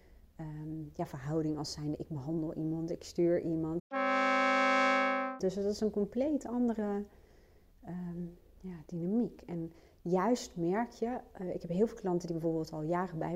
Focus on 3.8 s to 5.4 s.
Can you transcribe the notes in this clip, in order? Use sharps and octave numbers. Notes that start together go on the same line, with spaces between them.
G#3 C4 C#5